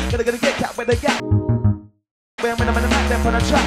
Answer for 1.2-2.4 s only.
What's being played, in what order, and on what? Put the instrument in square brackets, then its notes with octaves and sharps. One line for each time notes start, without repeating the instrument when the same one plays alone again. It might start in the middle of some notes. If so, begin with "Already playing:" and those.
Already playing: [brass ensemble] B2 G#3 D#4
[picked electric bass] G#2
A#2
G#2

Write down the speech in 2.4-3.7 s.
When I'm in the man there for the shot.